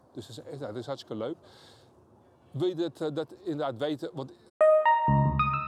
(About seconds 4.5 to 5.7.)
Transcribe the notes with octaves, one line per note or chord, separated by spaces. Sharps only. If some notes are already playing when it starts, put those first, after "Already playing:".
D#5
A#5
C#2
D2
D#6
E6